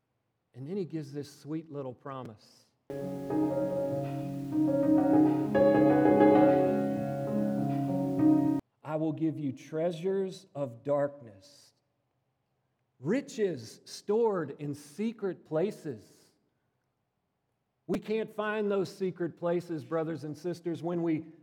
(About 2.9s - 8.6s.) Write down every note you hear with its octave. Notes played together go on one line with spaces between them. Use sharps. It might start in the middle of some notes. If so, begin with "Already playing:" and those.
Already playing: C#3 G#4 C#5
F#3
C#3 D#4 G#4
C#4
F#3
C#4
C#3
F#3
C#3 D#4
C#4
F#3 D#4
C#4 F#4
C#3 D#4 G#4
G#3
G#4 C#5
C#3 G#4 C#5
F#4 B4
G#3 G#4 C#5
G#4 C#5
C#3 C#4 F#4
G#3
C#3
G#3
C#3
F#3
C#3 D#4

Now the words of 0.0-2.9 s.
And then he gives this sweet little promise